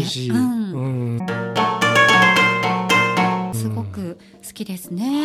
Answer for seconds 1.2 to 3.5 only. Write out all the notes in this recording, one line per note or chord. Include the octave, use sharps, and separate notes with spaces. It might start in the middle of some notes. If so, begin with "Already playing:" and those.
Already playing: F#3
A#2
F#3 A3
A#2 D5
C#5
F#3 A3 C#5
C5
A#2 C5
F#3 A3
A#2 C5
F#3 A3